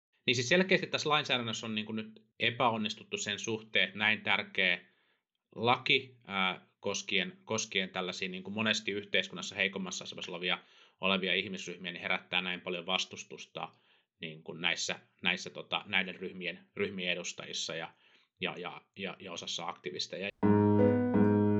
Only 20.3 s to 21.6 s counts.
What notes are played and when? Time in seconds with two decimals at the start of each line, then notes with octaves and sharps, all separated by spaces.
20.43 G#2
20.79 B3
21.14 G#2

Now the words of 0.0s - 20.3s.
Niin siis selkeästi tässä lainsäädännössä on niin kuin nyt epäonnistuttu sen suhteen, että näin tärkeä laki ää, koskien, koskien tällaisia niin kuin monesti yhteiskunnassa heikommassa asemassa olevia, olevia ihmisryhmiä, niin herättää näin paljon vastustusta niin kuin näissä, näissä tota, näiden ryhmien, ryhmien edustajissa ja, ja, ja, ja, ja osassa aktivisteja.